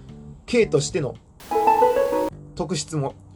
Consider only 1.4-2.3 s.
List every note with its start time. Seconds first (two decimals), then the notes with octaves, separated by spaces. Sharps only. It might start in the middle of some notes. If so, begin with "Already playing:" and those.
1.51 E4 A4 G#5
1.67 A5
1.81 B4
1.96 C#5
2.12 D#4 F#4 B4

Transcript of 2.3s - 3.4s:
特質も